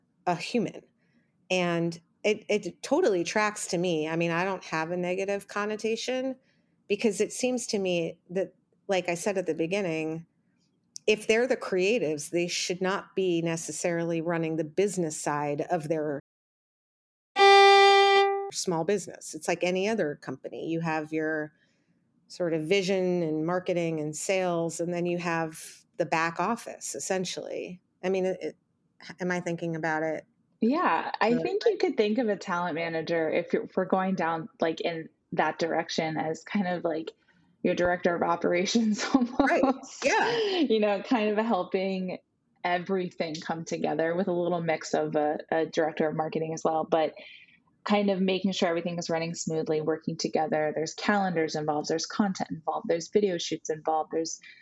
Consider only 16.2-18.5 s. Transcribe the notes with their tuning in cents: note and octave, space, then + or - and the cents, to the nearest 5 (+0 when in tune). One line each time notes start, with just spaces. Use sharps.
G4 +20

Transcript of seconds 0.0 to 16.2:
a human. And it, it totally tracks to me. I mean i don't have a negative connotation because it seems to me that like i said at the beginning if they're the creatives they should not be necessarily running the business side of their